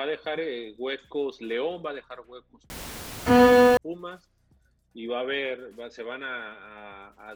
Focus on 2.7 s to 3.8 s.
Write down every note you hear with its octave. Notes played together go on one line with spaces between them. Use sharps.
B3